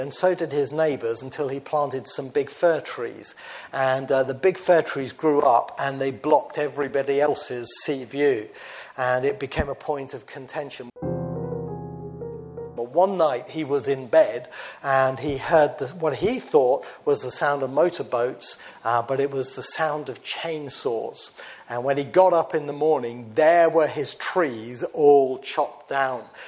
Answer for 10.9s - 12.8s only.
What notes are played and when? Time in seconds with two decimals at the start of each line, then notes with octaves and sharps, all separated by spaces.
10.96 B4
11.02 E2 C3 F3 C5
11.36 A#4
11.43 B4
11.52 A#4
11.68 G#4
12.00 G#4
12.21 A#4
12.32 A4
12.57 A#4